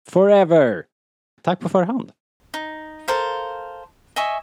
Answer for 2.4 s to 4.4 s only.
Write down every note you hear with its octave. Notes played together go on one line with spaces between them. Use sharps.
D#4
A4 A#4 C5 F5
D#5 E5 G#5 C#6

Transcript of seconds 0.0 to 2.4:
Forever! Tack på förhand.